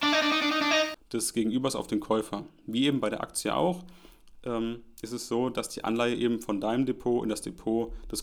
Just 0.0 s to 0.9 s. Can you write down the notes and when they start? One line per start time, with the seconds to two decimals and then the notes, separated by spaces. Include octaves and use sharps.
0.03 D4
0.13 D#4
0.22 D4
0.32 D#4
0.42 D4
0.51 D#4
0.62 D4
0.71 D#4